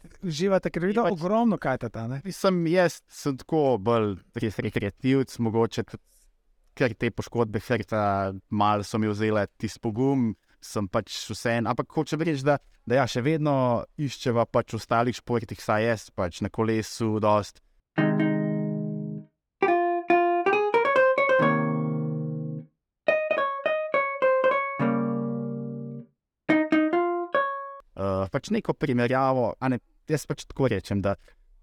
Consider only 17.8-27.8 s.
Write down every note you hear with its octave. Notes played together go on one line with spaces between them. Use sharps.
C3 D#3 G#3 D#4
D#4
G4
F4
F4
G4
G#4
A#4
C#5
C5
C#5
C5
C3 D#3 A#3 C#5
D#5
D#5
C#5
D#5
C#5
C5
C5
C#5
C#3 G3 A#3 C#4
D#4
D#4
F4
C#5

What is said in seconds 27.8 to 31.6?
uh, pač neko primerjavo. a Ne, jaz pač tako rečem, da